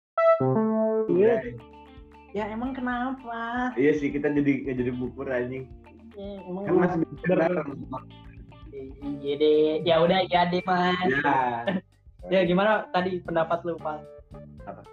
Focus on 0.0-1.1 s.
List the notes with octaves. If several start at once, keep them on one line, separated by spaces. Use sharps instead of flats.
E5
C3
A3